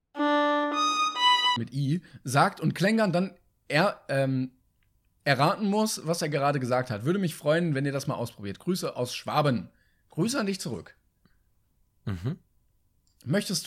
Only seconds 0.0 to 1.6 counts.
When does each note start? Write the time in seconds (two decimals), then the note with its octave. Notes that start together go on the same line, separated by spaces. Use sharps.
0.17 D4
0.74 D#6
1.17 B5